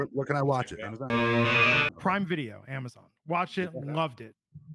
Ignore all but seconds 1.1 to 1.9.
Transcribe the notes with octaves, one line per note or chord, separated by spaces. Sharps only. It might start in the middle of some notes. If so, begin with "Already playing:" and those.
Already playing: A#2
B2
A#2
B2
D3